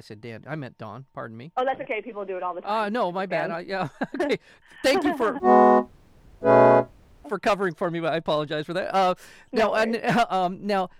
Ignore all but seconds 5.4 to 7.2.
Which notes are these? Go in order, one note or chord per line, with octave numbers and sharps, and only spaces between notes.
G#3 B3 F#4
B2 A3 C#4 G#4 B4